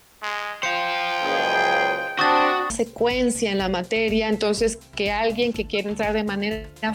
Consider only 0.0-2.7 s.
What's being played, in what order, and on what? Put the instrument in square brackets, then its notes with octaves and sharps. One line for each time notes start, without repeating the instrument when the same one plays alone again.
[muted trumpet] G#3
[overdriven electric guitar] C5 F5 [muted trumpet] G5 [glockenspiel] C#7
[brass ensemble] F#1 C#2 G#4
[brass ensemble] C4 D4 [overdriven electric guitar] F#4 [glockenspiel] C#6 D#6 A6